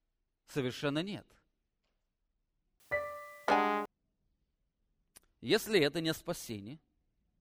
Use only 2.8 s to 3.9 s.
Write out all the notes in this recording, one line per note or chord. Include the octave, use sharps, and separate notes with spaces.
D5 B6
G3 G#3 D4 D5 F#5 G#5 A#5